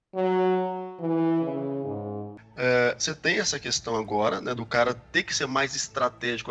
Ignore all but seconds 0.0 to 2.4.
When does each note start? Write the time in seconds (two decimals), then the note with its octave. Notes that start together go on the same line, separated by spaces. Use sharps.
0.15 F#3
0.99 E3
1.42 C#3
1.85 G#2